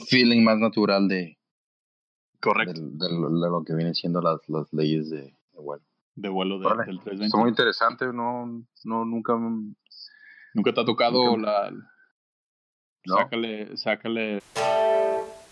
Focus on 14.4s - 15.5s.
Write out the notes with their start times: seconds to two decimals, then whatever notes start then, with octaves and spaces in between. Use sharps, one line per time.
14.56 A2 G3 A3 G4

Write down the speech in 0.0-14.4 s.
feeling más natural de, Correcto. De, lo que vienen siendo las, las leyes de, vuelo. De vuelo del 320. Es muy interesante, no, no nunca... Nunca te ha tocado la, Sácale, sácale